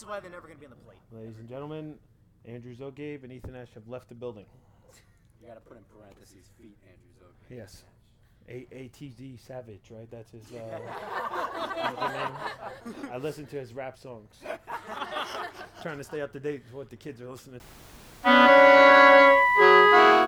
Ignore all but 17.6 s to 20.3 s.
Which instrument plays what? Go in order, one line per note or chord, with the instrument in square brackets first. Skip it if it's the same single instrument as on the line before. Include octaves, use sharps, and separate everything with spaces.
[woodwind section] B3 [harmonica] C#4 D4 F#5 [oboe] B5
[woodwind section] C#5
[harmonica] F#3 [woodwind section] G#4
[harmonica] A#3 E4 F#4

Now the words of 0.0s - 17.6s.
why they're never going to be on the plate. ladies and gentlemen. Andrew Zogabe and Ethan Ash have left the building. You gotta put in parentheses feet, Andrew Zoga. Yes. A ATD Savage, right? That's his uh, name. I listen to his rap songs. Trying to stay up to date with what the kids are listening